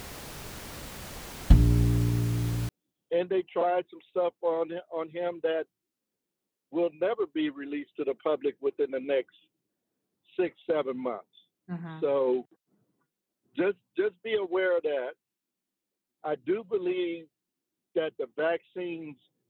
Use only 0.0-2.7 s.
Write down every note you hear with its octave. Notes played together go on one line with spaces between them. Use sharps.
A#1 D4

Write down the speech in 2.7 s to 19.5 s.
and they tried some stuff on on him that will never be released to the public within the next six seven months. Mm-hmm. So just just be aware of that. I do believe that the vaccines